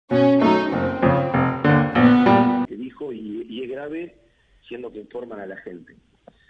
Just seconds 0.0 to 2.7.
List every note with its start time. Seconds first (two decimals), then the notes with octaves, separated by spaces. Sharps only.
0.11 B2 C#4
0.41 F#3 A3 D#4
0.72 F#1 C4
1.03 F2 C#3
1.34 F1
1.64 D#2 D3
1.95 A#1 B3
2.26 A#2 G3